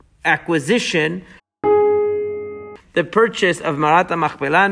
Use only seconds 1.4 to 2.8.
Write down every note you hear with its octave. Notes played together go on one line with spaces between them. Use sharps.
G#4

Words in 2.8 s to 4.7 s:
the purchase of Me'arat HaMachpelah.